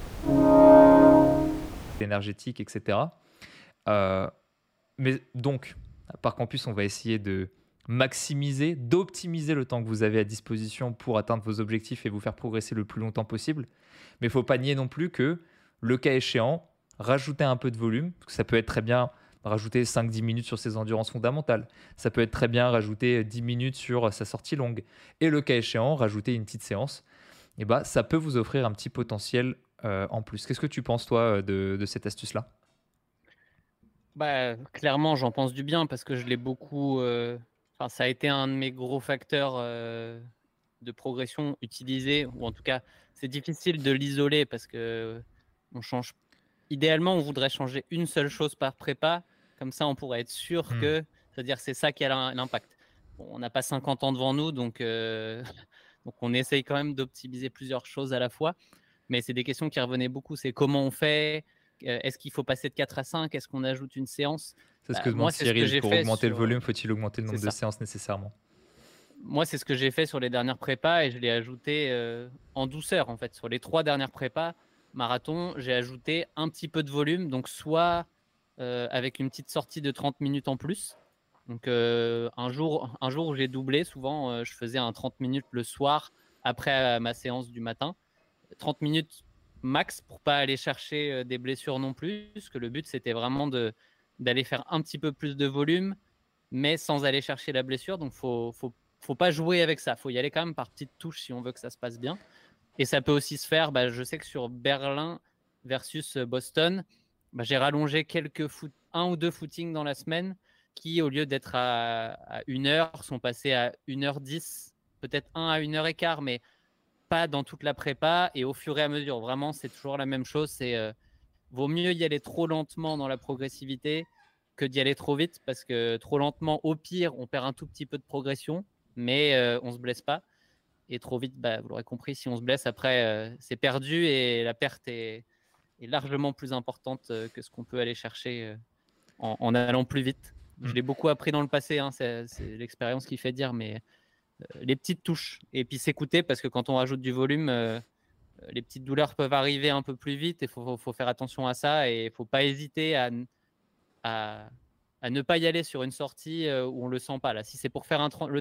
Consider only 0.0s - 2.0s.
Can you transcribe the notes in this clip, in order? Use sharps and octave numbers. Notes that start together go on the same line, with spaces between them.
C#3 F3 D#4